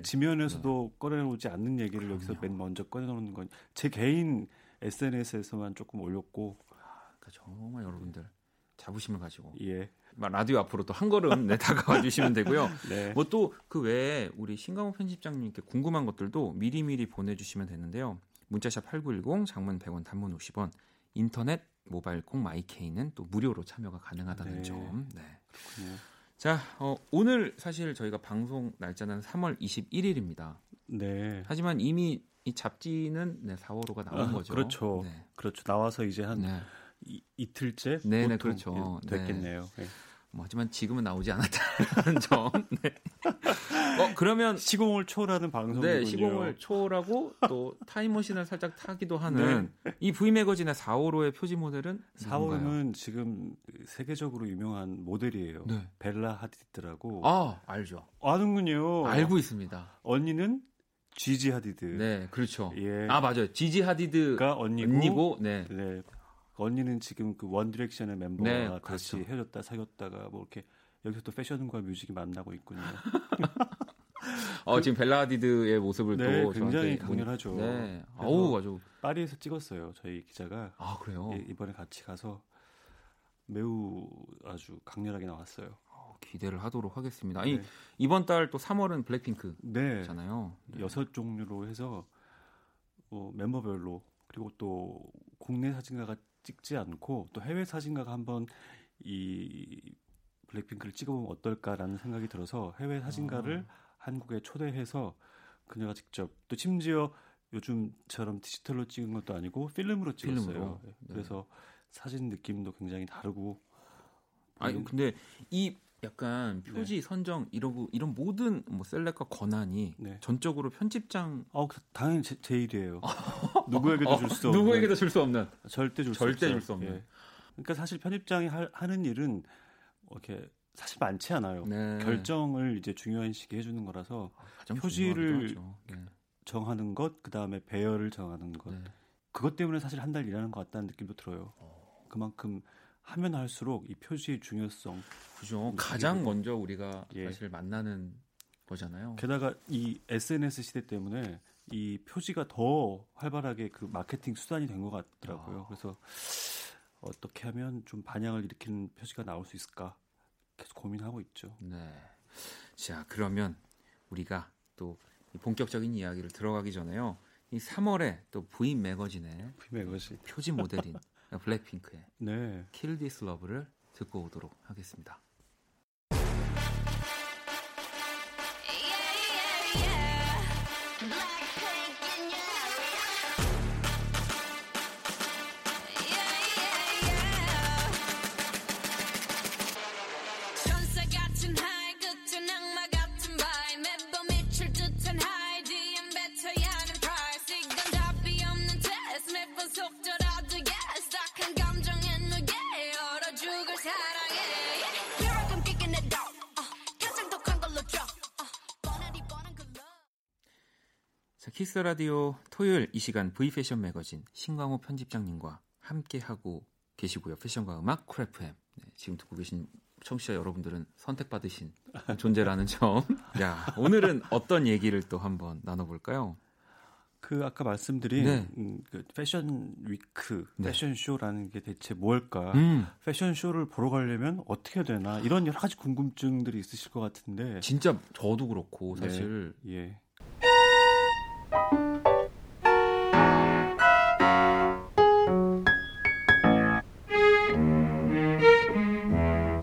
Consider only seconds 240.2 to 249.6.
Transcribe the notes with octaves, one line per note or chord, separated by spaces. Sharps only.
B4 A#5
D#5 G5 B5 D#6
D4
G4 B4 C#5 D5 A5
F#4 A#4 A5
E2 G#2
E5 F5 B5 F#6
F#2 F#4 F5
G#4
F#3
G#6
C#7
G#6
A1
G#4
D#2
D#3
A#4
G#3
E2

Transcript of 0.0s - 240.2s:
지면에서도 네. 꺼내놓지 않는 얘기를 그럼요. 여기서 맨 먼저 꺼내놓는 건제 개인 SNS에서만 조금 올렸고. 아, 그러니까 정말 여러분들 자부심을 가지고 예. 라디오 앞으로 또한 걸음 내 다가와 주시면 되고요. 네. 뭐또 그 외에 우리 신강호 편집장님께 궁금한 것들도 미리미리 보내주시면 되는데요. 문자샵 8910 장문 100원 단문 50원 인터넷 모바일 콩 마이케이는 또 무료로 참여가 가능하다는 네. 점. 네. 그렇군요. 자, 어, 오늘 사실 저희가 방송 날짜는 3월 21일입니다. 네. 하지만 이미 이 잡지는 네, 4월호가 나온 아, 거죠. 그렇죠. 네. 그렇죠. 나와서 이제 한 네. 이, 이틀째 네네 그렇죠. 예, 됐겠네요. 네. 뭐 하지만 지금은 나오지 않았다는 점. 네. 어 그러면 시공을 초월하는 방송이군요. 네, 시공을 초월하고 또 타임머신을 살짝 타기도 하는 네. 이 V 매거진의 4호로의 표지 모델은 4호는 지금 세계적으로 유명한 모델이에요. 네. 벨라 하디드라고. 아 알죠. 아는군요. 알고 있습니다. 언니는 지지 하디드. 네, 그렇죠. 예. 아 맞아요. 지지 하디드가 언니고, 언니고 네. 네. 언니는 지금 그 원디렉션의 멤버와 네, 그렇죠. 같이 헤어졌다 사귀었다가 뭐 이렇게 여기서 또 패션과 뮤직이 만나고 있군요. 어, 지금 벨라디드의 모습을 네, 또 굉장히 강렬하죠. 네. 아우, 아주 파리에서 찍었어요. 저희 기자가. 아, 그래요? 예, 이번에 같이 가서 매우 아주 강렬하게 나왔어요. 어, 기대를 하도록 하겠습니다. 아니, 네. 이번 달또 3월은 블랙핑크잖아요. 네. 여섯 종류로 해서 어, 멤버별로 그리고 또 국내 사진가가 찍지 않고 또 해외 사진가가 한번 이 블랙핑크를 찍어보면 어떨까라는 생각이 들어서 해외 사진가를 아. 한국에 초대해서 그녀가 직접 또 심지어 요즘처럼 디지털로 찍은 것도 아니고 필름으로 찍었어요. 필름으로. 네. 그래서 사진 느낌도 굉장히 다르고 아니 근데 이 약간 표지 네. 선정 이런 이런 모든 뭐 셀렉과 권한이 네. 전적으로 편집장 어그 당연히 제, 제 일이에요. 누구에게도 줄수 없는 누구에게도 줄수 없는 절대 줄 절대 줄수 없는. 예. 그러니까 사실 편집장이 하, 하는 일은 이렇게 사실 많지 않아요. 네. 결정을 이제 중요한 시기에 해주는 거라서 아, 표지를 네. 정하는 것, 그 다음에 배열을 정하는 것, 네. 그것 때문에 사실 한달 일하는 것 같다는 느낌도 들어요. 어. 그만큼 하면 할수록 이 표지의 중요성. 그죠. 가장 먼저 우리가 예. 사실 만나는 거잖아요. 게다가 이 SNS 시대 때문에 이 표지가 더 활발하게 그 마케팅 수단이 된것 같더라고요. 아. 그래서 어떻게 하면 좀 반향을 일으키는 표지가 나올 수 있을까 계속 고민하고 있죠. 네. 자, 그러면 우리가 또 본격적인 이야기를 들어가기 전에요. 이 3월에 또 V 매거진의 V 매거진 표지 모델인 블랙핑크의 네. Kill This Love를 듣고 오도록 하겠습니다. Kiss Radio 토요일 이 시간 V 패션 매거진 신광호 편집장님과 함께 하고 계시고요. 패션과 음악 Cool FM 네, 지금 듣고 계신 청취자 여러분들은 선택받으신 존재라는 점. 야, 오늘은 어떤 얘기를 또 한번 나눠볼까요? 그 아까 말씀드린 네. 음, 그 fashion week, 네. 패션 쇼라는 게 대체 뭘까? 음. 패션 쇼를 보러 가려면 어떻게 해야 되나? 이런 여러 가지 궁금증들이 있으실 것 같은데. 진짜 저도 그렇고 사실 네. 예.